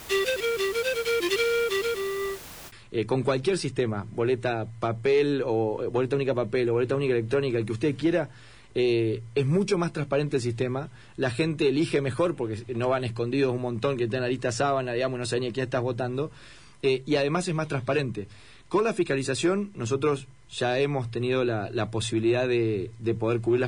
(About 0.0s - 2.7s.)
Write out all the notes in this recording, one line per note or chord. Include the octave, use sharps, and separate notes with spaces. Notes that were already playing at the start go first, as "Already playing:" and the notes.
G4
C5
G4
A#4
G4
A#4
C5
A#4
A#4
F4
G4
A#4
G4
A#4
G4